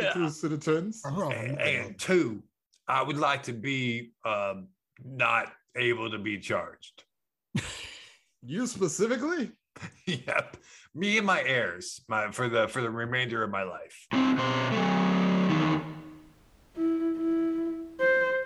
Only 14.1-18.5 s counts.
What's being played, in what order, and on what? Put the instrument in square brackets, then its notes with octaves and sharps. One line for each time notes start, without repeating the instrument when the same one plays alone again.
[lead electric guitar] A2 C4
B2 C5
F#3 A3
E2 D#3
[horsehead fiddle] E4
E4
C5